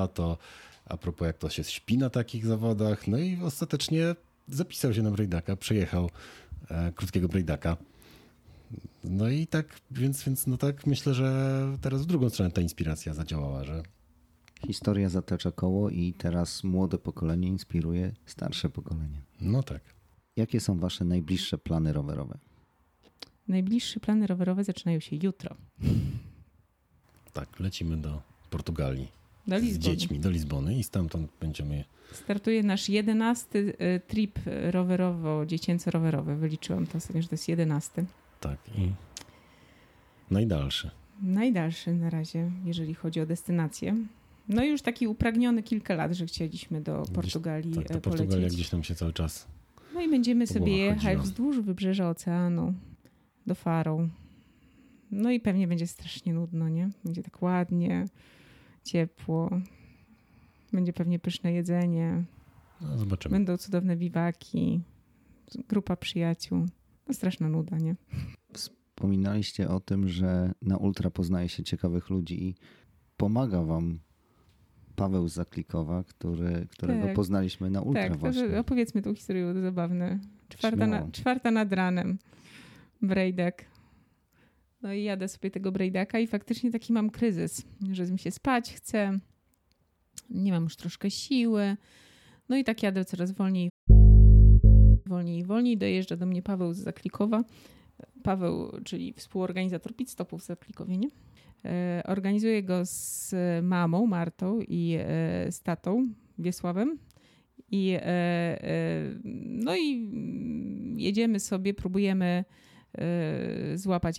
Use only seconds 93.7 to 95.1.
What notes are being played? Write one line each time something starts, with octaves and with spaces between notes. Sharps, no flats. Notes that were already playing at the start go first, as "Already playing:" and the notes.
G#1
G#1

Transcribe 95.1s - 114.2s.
wolniej, wolniej. Dojeżdża do mnie Paweł z Zaklikowa Paweł, czyli współorganizator pit stopów nie? E, organizuję go z mamą Martą i e, z tatą Wiesławem. I, e, no i jedziemy sobie, próbujemy złapać